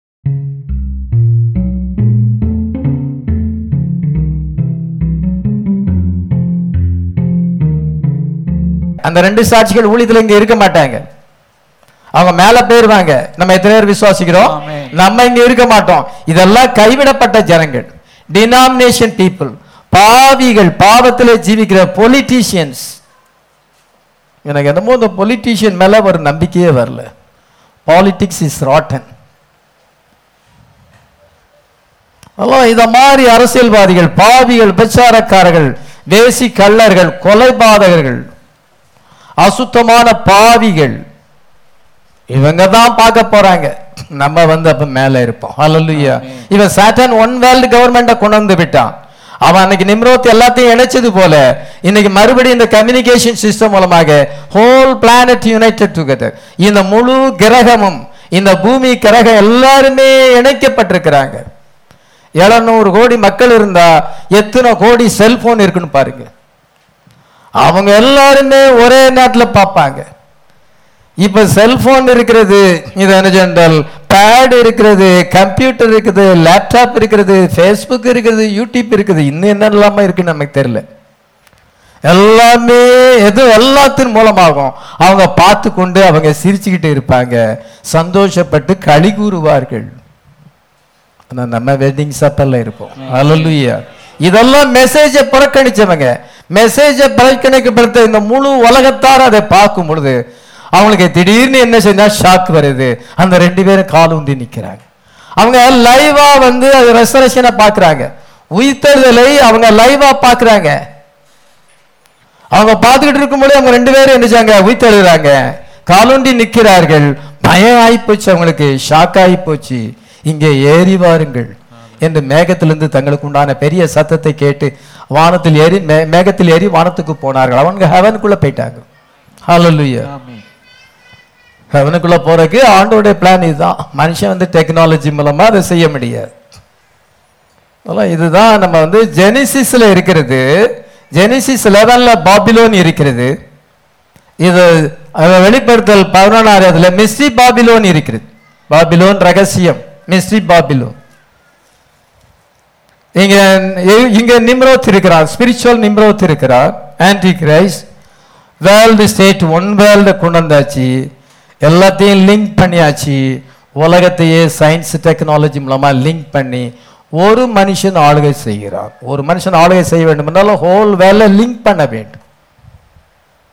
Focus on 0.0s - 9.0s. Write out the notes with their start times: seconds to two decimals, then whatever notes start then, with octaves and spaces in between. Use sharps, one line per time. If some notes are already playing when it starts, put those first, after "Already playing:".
0.26 C#3
0.69 C2
1.12 A#2
1.55 C2 F#3
1.98 A#2 G#3
2.42 E2 A3
2.75 C4
2.84 C#3 B3
3.28 E2 A3
3.72 C#3 F3
4.03 D3
4.15 C2 D#3
4.58 C3 E3
5.01 C2 E3
5.23 F#3
5.45 C3 G#3
5.66 G3
5.87 F2 F#3
6.31 C3 F3
6.74 F2
7.17 C3 F3
7.60 D2 D#3
8.03 C#3 E3
8.47 D2 F3
8.82 F3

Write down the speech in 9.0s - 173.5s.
அந்த ரெண்டு சாட்சிகள் ஊழியத்தில் இங்கே இருக்க மாட்டாங்க. அவங்க மேல போயிருவாங்க. நம்ம எத்தனை பேர் விசுவாசிக்கிறோம். நம்ம இங்க இருக்க மாட்டோம். இதெல்லாம் கைவிடப்பட்ட ஜனங்கள். டினாமினேஷன் பீப்புள் பாவிகள் பாவத்திலே ஜீவிக்கிற பொலிட்டீஷியன்ஸ் எனக்கு என்னமோ இந்த பொலிட்டீஷியன் மேல ஒரு நம்பிக்கையே வரல. பாலிடிக்ஸ் இஸ் ராட்டன் இத மாதிரி அரசியல்வாதிகள் பாவிகள் பிரச்சாரக்காரர்கள் தேசி கள்ளர்கள் கொலைபாதகர்கள் அசுத்தமான பாவிகள் இவங்க தான் பார்க்க போறாங்க. நம்ம வந்து அப்ப மேல இருப்போம். ஹalleluya இவன் சாட்டன் ஒன் வேர்ல்டு கவர்மெண்ட்டை கொண்டு வந்து விட்டான். அவன் அன்னைக்கு நிம்ரோத் எல்லாத்தையும் இணைச்சது போல இன்னைக்கு மறுபடியும் இந்த கம்யூனிகேஷன் சிஸ்டம் மூலமாக ஹோல் பிளானட் யுனைடெட் டுகெதர் இந்த முழு கிரகமும் இந்த பூமி கிரகம் எல்லாருமே இணைக்கப்பட்டிருக்கிறாங்க. எழுநூறு கோடி மக்கள் இருந்தா எத்தனை கோடி செல்போன் இருக்குன்னு பாருங்க. அவங்க எல்லாருமே ஒரே நேரத்தில் பார்ப்பாங்க. இப்ப செல்போன் இருக்கிறது இது என்ன சொன்னால் பேட் இருக்கிறது கம்ப்யூட்டர் இருக்குது லேப்டாப் இருக்கிறது ஃபேஸ்புக் இருக்குது யூடியூப் இருக்குது. இன்னும் என்ன இல்லாம இருக்குன்னு நமக்கு தெரியல. எல்லாமே எது எல்லாத்தின் மூலமாகும். அவங்க பார்த்து கொண்டு அவங்க சிரிச்சுக்கிட்டு இருப்பாங்க. சந்தோஷப்பட்டு களி கூறுவார்கள். நம்ம வெட்டிங் சப்பல்ல இருப்போம். அல்லலுயா இதெல்லாம் மெசேஜை புறக்கணிச்சவங்க. மெசேஜை புறக்கணிக்கப்படுத்த இந்த முழு உலகத்தார் அதை பார்க்கும் பொழுது அவங்களுக்கு திடீர்னு என்ன செஞ்சா ஷாக் வருது. அந்த ரெண்டு பேரும் கால் உந்தி நிக்கிறாங்க. அவங்க லைவா வந்து அது ரெசரேஷனை பார்க்குறாங்க உயிர்த்தெழுதலை அவங்க லைவா பார்க்குறாங்க அவங்க பார்த்துக்கிட்டு இருக்கும்போது அவங்க ரெண்டு பேரும் என்ன செஞ்சாங்க உயிர்த்தெழுகிறாங்க. காலூண்டி நிற்கிறார்கள் பயம் ஆகிப்போச்சு அவங்களுக்கு. ஷாக் ஆகிப்போச்சு இங்கே ஏறி வாருங்கள். என்று மேகத்திலிருந்து தங்களுக்கு உண்டான பெரிய சத்தத்தை கேட்டு வானத்தில் ஏறி மே- மேகத்தில் ஏறி வானத்துக்கு போனார்கள். அவங்க ஹெவனுக்குள்ள போயிட்டாங்க. ஹலோ ஆமென். ஹெவனுக்குள்ள போறதுக்கு ஆண்டோடைய பிளான் இதுதான். மனுஷன் வந்து டெக்னாலஜி மூலமா அதை செய்ய முடியாது. அதெல்லாம் இதுதான் நம்ம வந்து ஜெனிசிஸ்ல இருக்கிறது. ஜெனிசிஸ் லெவன்ல பாபிலோன் இருக்கிறது. இது அஹ், வெளிப்படுத்தல் பதினொன்றாயிரத்துல மிஸ்ரி பாபிலோன் இருக்கிறது. பாபிலோன் ரகசியம் மிஸ்ரி பாபிலோன். இங்க இங்க நிம்ரோத் இருக்கிறார் ஸ்பிரிச்சுவல் நிம்ரோத் இருக்கிறார். Antichrist world state one world கொண்டு வந்தாச்சு. எல்லாத்தையும் லிங்க் பண்ணியாச்சு. உலகத்தையே சயின்ஸ் டெக்னாலஜி மூலமா லிங்க் பண்ணி ஒரு மனுஷன் ஆளுகை செய்கிறார். ஒரு மனுஷன் ஆளுகை செய்ய வேண்டும் என்றாலும் ஹோல் வேலை லிங்க் பண்ண வேண்டும்.